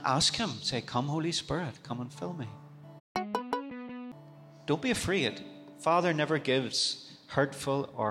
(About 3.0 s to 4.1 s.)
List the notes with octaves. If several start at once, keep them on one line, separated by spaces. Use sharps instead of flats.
G#3 F#4
B3 B4
C#4 B4
B3
B3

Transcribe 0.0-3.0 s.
ask Him, say, Come, Holy Spirit, come and fill me.